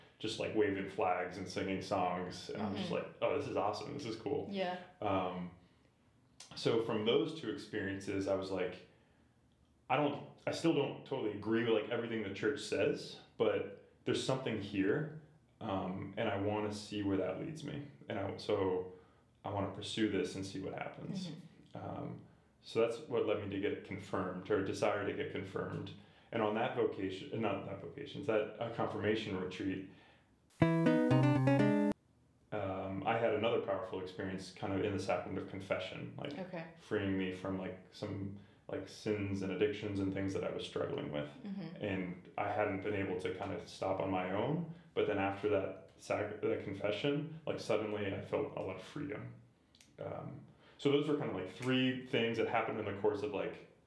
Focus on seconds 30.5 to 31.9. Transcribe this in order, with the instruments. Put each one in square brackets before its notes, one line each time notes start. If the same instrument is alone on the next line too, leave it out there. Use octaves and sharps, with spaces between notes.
[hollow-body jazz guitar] E3 E4
B3 D#4
C3 D#4
D4
C3
C#4
G#3 D4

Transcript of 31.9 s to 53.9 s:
um, I had another powerful experience kind of in the sacrament of confession, like Okay. freeing me from like some like sins and addictions and things that I was struggling with. Mm-hmm. And I hadn't been able to kind of stop on my own. But then after that sac- that confession, like suddenly I felt a lot of freedom. Um, so those were kind of like three things that happened in the course of like